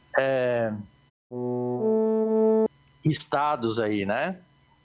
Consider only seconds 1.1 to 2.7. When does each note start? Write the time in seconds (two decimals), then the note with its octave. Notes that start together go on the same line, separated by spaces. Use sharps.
1.32 B2
1.79 A3
2.26 A3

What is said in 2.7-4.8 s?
estados aí, né?